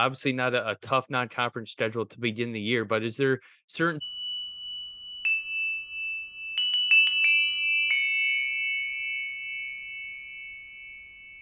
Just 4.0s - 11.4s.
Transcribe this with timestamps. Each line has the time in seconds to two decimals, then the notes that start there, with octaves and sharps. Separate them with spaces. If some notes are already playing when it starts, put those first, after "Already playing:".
Already playing: F#7
5.25 E7
6.58 F#7
6.74 F#7
6.91 E7
7.07 F#7
7.24 D7
7.91 C#7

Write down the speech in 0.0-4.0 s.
Obviously, not a, a tough non-conference schedule to begin the year, but is there certain